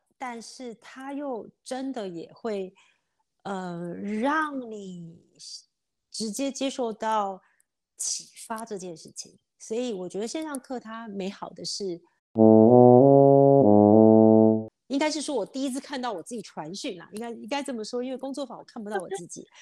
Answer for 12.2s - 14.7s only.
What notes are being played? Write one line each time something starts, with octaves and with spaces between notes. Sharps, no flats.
A2
B2
C#3
G#2
A2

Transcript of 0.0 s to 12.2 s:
但是他又真的也会，呃，让你直接接受到启发这件事情。所以我觉得线上课它美好的是，